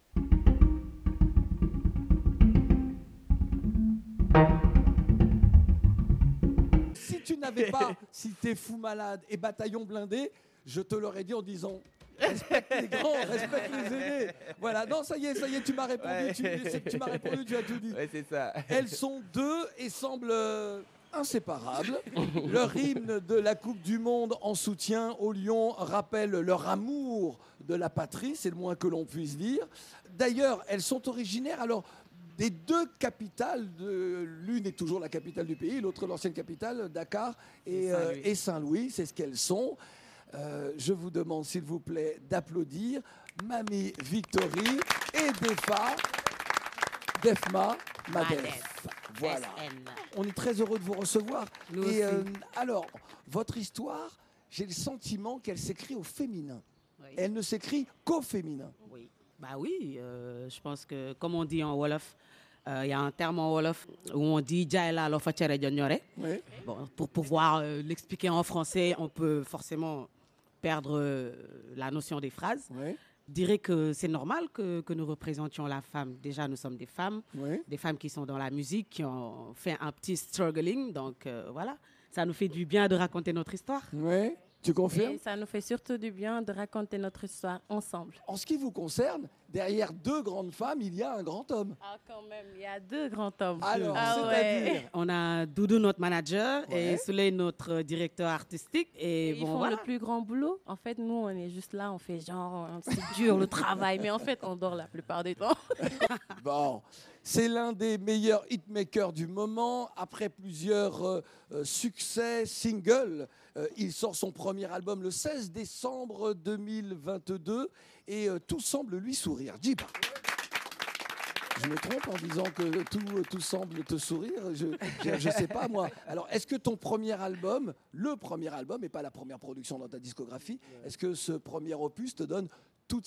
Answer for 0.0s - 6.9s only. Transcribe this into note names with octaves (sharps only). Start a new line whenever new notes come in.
C#4
D#4
C4
D#4
D#4
D#4
C#4
D#4
D#4
C#4
D#4
C#4
D#4
C#4
A3
C4
C4
C#4
C#4
C#4
G#3
A3
F#3
C#3
D#3
E3
E3
C4
C#4
D#3
A2
A2
A2
G#2
E2
E2
G#2
A2
C3
C#3
C#4
C#4
D#4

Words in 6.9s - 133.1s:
si tu n'avais pas, si t'es fou malade et bataillon blindé, je te l'aurais dit en disant respecte les grands, respecte les aînés. Voilà, non ça y est, ça y est, tu m'as répondu, Ouais. tu, m'as répondu, tu as tout dit. Ouais, c'est ça. Elles sont deux et semblent euh, inséparables. Leur hymne de la Coupe du Monde en soutien aux Lions rappelle leur amour de la patrie, c'est le moins que l'on puisse dire. D'ailleurs, elles sont originaires alors des deux capitales. de- L'une est toujours la capitale du pays, l'autre l'ancienne capitale, Dakar et, euh, Saint-Louis, c'est ce qu'elles sont. Euh, je vous demande, s'il vous plaît, d'applaudir Mamie Victory et Defa, Defma Madef. Voilà. On est très heureux de vous recevoir. Nous et aussi. euh, alors, votre histoire, j'ai le sentiment qu'elle s'écrit au féminin. Oui. Elle ne s'écrit qu'au féminin. Oui. Bah oui, euh, je pense que comme on dit en Wolof, euh, il y a un terme en Wolof où on dit. Bon, pour pouvoir euh, l'expliquer en français, on peut forcément perdre euh, la notion des phrases. Je dirais que c'est normal que, que nous représentions la femme. Déjà, nous sommes des femmes, des femmes qui sont dans la musique, qui ont fait un petit struggling. Donc euh, voilà, ça nous fait du bien de raconter notre histoire. Oui. Tu confirmes? Et ça nous fait surtout du bien de raconter notre histoire ensemble. En ce qui vous concerne, derrière deux grandes femmes, il y a un grand homme. Ah, quand même, il y a deux grands hommes. Alors, Ah c'est-à-dire On a Doudou, notre manager, Ouais. et Soleil, notre directeur artistique. Et, Ils bon, font voilà. le plus grand boulot. En fait, nous, on est juste là, on fait genre, c'est dur le travail, mais en fait, on dort la plupart du temps. Bon, c'est l'un des meilleurs hitmakers du moment. Après plusieurs euh, euh, succès singles, euh, il sort son premier album le 16 décembre 2022 et euh, tout semble lui sourire. Je me trompe en disant que tout, tout semble te sourire. Je ne sais pas, moi. Alors, est-ce que ton premier album, le premier album, et pas la première production dans ta discographie, est-ce que ce premier opus te donne toute